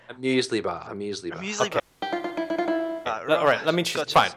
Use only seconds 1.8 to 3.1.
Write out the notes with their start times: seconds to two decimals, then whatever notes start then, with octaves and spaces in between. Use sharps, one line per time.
2.02 G4
2.12 F4
2.24 F4
2.37 E4
2.50 E4
2.58 F4
2.68 E4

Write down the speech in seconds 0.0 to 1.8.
A muesli bar. A muesli bar. A muesli okay.